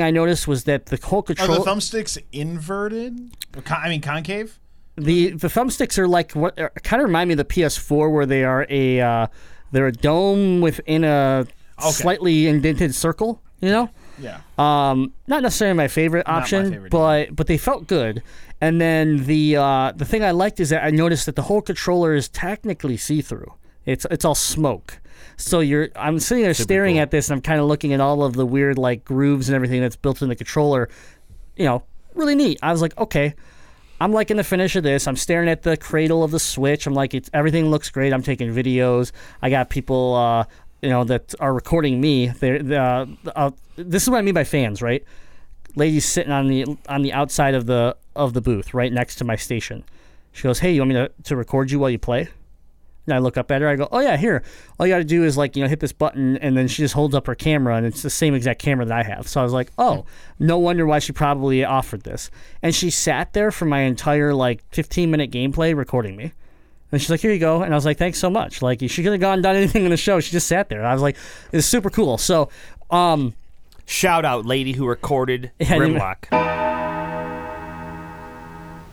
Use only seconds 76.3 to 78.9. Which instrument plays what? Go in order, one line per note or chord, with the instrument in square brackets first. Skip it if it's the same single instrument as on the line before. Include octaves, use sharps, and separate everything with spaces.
[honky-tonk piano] E2 D#4 B4 A5 D7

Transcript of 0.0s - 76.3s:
I noticed was that the whole control. Are the thumbsticks inverted? I mean, concave? The the thumbsticks are like what kind of remind me of the PS4 where they are a uh, they're a dome within a slightly indented circle. You know. Yeah. Um, not necessarily my favorite my option, favorite but but they felt good. And then the uh, the thing I liked is that I noticed that the whole controller is technically see through. It's it's all smoke. So you're I'm sitting there staring cool. at this and I'm kind of looking at all of the weird like grooves and everything that's built in the controller. You know, really neat. I was like, okay. I'm liking the finish of this. I'm staring at the cradle of the Switch. I'm like, it's everything looks great. I'm taking videos. I got people, uh, you know, that are recording me. They're, uh, uh, this is what I mean by fans, right? Ladies sitting on the on the outside of the of the booth, right next to my station. She goes, "Hey, you want me to, to record you while you play?" And I look up at her. I go, "Oh yeah, here. All you got to do is like you know hit this button." And then she just holds up her camera, and it's the same exact camera that I have. So I was like, "Oh, no wonder why she probably offered this." And she sat there for my entire like 15 minute gameplay recording me. And she's like, "Here you go." And I was like, "Thanks so much." Like she could have gone and done anything in the show. She just sat there. I was like, "It's super cool." So, um, Shout out, lady who recorded Grimlock.